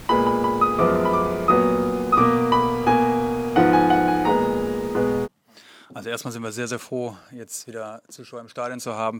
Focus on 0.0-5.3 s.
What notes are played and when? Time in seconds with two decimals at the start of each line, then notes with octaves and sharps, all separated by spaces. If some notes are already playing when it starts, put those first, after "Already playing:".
0.09 A#2 G#3 B3 B5
0.27 B5
0.44 B5
0.61 D#6
0.78 F#2 F3 G#3 B3 D6
1.05 B5
1.13 D6
1.48 A#2 F#3 B3 D#6
2.12 D#6
2.17 B2 A#3 D6
2.52 B5
2.87 B2 A#3 G#5
3.56 G#2 F3 B3 F#5
3.73 G#5
3.90 F#5
4.08 G#5
4.25 A#2 G#3 B3 A#5
4.95 B2 G#3 B3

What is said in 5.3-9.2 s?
Also erstmal sind wir sehr, sehr froh, jetzt wieder Zuschauer im Stadion zu haben.